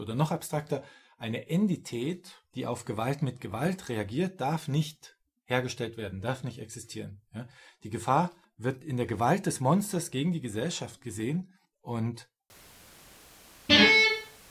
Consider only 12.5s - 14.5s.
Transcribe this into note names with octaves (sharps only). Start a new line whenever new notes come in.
D4
G#3
A4